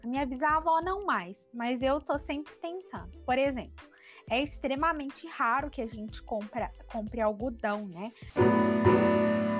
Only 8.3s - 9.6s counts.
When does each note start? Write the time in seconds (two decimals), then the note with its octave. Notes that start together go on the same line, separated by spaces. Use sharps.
8.36 A2 F#3 B3 D4
8.85 A2 F#3 B3 D4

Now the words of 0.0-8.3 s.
A minha bisavó não mais, mas eu tô sempre tentando. Por exemplo, é extremamente raro que a gente compra, compre algodão, né?